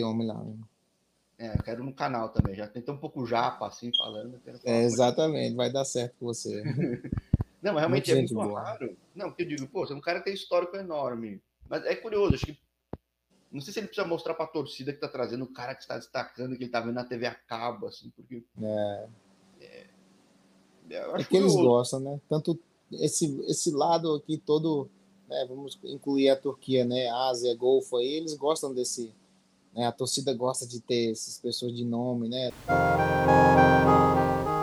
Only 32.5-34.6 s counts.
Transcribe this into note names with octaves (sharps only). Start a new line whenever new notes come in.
F2 C3 D#3 F5
G5
G#5
G5
G#4
G4
D#3 G#4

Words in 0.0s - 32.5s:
homem lá. Né? É, eu quero no canal também. Já tem tão um pouco japa assim falando. É, exatamente, vai dar certo com você. Não, mas realmente muito é muito raro. Não, porque eu digo, pô, você é um cara que tem histórico enorme. Mas é curioso, acho que não sei se ele precisa mostrar para a torcida que tá trazendo o cara que está destacando, que ele tá vendo na TV a cabo, assim, porque. É. é, é que eles gostam, né? Tanto esse, esse lado aqui todo, né, vamos incluir a Turquia, né? Ásia, Golfo aí, eles gostam desse. Né, a torcida gosta de ter essas pessoas de nome, né?